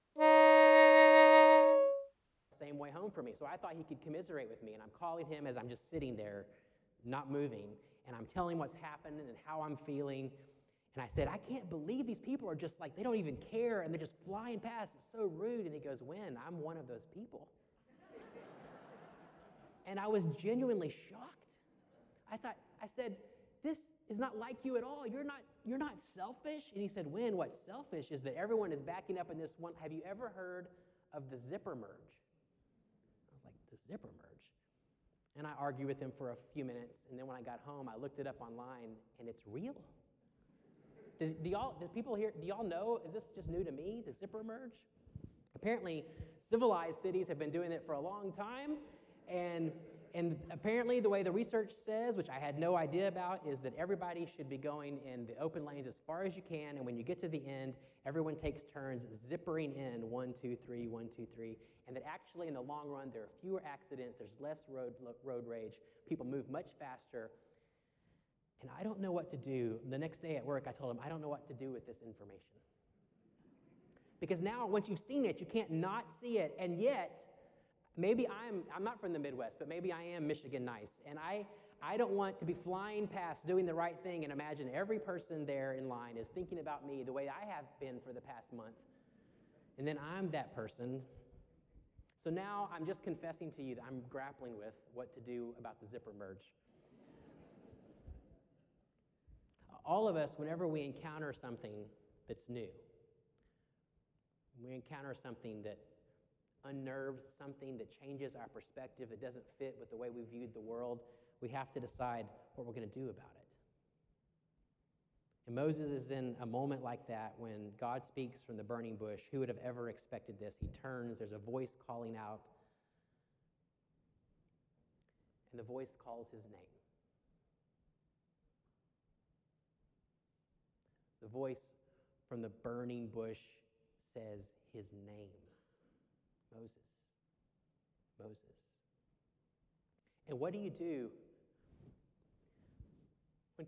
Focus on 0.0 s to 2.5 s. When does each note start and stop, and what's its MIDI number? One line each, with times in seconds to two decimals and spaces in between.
0.18 1.86 63
0.18 2.05 73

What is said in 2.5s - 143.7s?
same way home for me. So I thought he could commiserate with me. And I'm calling him as I'm just sitting there, not moving. And I'm telling what's happening and how I'm feeling. And I said, I can't believe these people are just like, they don't even care and they're just flying past. It's so rude. And he goes, When? I'm one of those people. and I was genuinely shocked. I thought, I said, This is not like you at all. You're not, you're not selfish. And he said, When? What's selfish is that everyone is backing up in this one. Have you ever heard of the zipper merge? I was like, The zipper merge? And I argued with him for a few minutes. And then when I got home, I looked it up online and it's real. Does, do y'all, do people here, do y'all know, is this just new to me, the zipper merge? Apparently, civilized cities have been doing it for a long time. And, and apparently, the way the research says, which I had no idea about, is that everybody should be going in the open lanes as far as you can. And when you get to the end, everyone takes turns zippering in one, two, three, one, two, three. And that actually, in the long run, there are fewer accidents, there's less road, road rage, people move much faster. And I don't know what to do. The next day at work, I told him, I don't know what to do with this information. Because now, once you've seen it, you can't not see it. And yet, maybe I'm, I'm not from the Midwest, but maybe I am Michigan nice. And I, I don't want to be flying past doing the right thing and imagine every person there in line is thinking about me the way I have been for the past month. And then I'm that person. So now I'm just confessing to you that I'm grappling with what to do about the zipper merge. All of us, whenever we encounter something that's new, we encounter something that unnerves, something that changes our perspective, it doesn't fit with the way we viewed the world, we have to decide what we're going to do about it. And Moses is in a moment like that when God speaks from the burning bush. Who would have ever expected this? He turns, there's a voice calling out, and the voice calls his name. The voice from the burning bush says his name Moses. Moses. And what do you do when